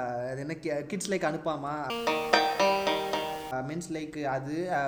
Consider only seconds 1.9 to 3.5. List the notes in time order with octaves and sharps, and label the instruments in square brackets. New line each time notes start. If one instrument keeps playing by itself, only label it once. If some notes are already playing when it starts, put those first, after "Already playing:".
Already playing: [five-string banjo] A#3
D#3
D#3 G5
G3
D#3
D#3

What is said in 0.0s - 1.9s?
அது என்ன கிட்ஸ் லைக் அனுப்பாமா?